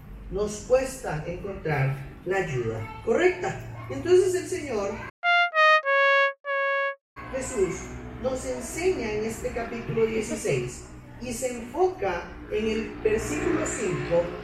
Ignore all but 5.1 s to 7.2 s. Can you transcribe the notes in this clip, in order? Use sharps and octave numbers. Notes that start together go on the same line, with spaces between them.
F5
D#5
C#5
C#5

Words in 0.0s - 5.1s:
Nos cuesta encontrar la ayuda correcta. Entonces el Señor